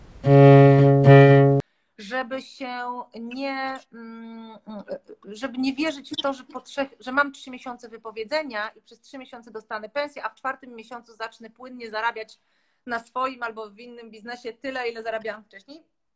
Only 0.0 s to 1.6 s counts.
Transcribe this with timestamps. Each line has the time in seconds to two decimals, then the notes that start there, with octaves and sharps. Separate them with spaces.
0.27 C#3
1.05 C#3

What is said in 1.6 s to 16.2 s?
żeby się nie, mm, żeby nie wierzyć w to, że, po trzech, że mam trzy miesiące wypowiedzenia i przez trzy miesiące dostanę pensję, a w czwartym miesiącu zacznę płynnie zarabiać na swoim albo w innym biznesie tyle, ile zarabiałam wcześniej.